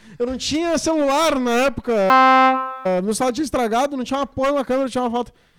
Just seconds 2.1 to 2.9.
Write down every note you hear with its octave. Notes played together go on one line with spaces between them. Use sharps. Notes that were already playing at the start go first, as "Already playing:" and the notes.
Already playing: C4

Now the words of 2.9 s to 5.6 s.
Meu celular tinha estragado, não tinha uma porra na câmera, não tinha uma foto.